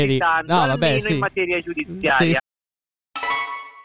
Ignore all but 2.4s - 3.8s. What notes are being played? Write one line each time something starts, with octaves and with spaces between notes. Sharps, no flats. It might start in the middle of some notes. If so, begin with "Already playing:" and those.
E6
B5
C#6